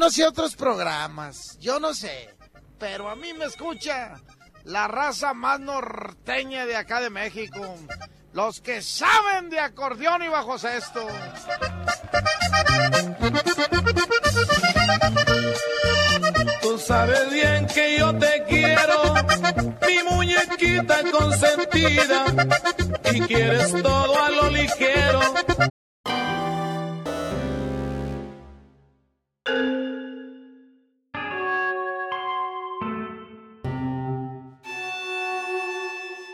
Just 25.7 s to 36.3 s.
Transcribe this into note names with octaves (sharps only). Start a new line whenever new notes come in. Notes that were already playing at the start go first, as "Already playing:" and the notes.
B3 D#4 F#4 D5 G5 B5 C6
E3 G4
E2 D4 B4 C#5 D#5 E5
C#2 G3 B3 C4
C4 A4 A#4 C5
D4 G#4
F#4 C#5
C6
A3 A4
C3
F#4 A5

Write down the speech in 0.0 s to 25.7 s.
no sé otros programas, yo no sé. Pero a mí me escucha la raza más norteña de acá de México. Los que saben de acordeón y bajo cesto. Tú sabes bien que yo te quiero, mi muñequita consentida, y quieres todo a lo ligero,